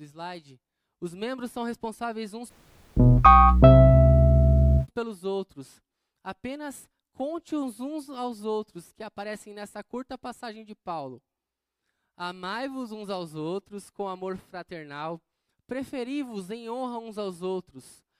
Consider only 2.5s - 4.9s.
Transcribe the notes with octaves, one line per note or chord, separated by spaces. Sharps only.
F1 C2 B2
B1 G5 C#6 D#6
C3 E5
C#2